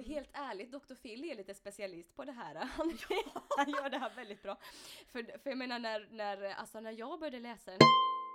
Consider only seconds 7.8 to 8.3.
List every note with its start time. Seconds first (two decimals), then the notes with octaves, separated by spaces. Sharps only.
7.81 C6